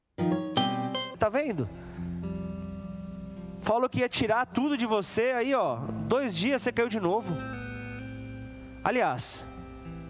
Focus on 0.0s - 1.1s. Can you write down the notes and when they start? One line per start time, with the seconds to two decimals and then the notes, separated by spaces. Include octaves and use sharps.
0.18 D#3 F3
0.32 C#5
0.57 B2 G3 C4 G4 G5 G#5
0.95 C5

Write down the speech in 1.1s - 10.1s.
tá vendo? Falou que ia tirar tudo de você, aí ó, dois dias você caiu de novo. Aliás,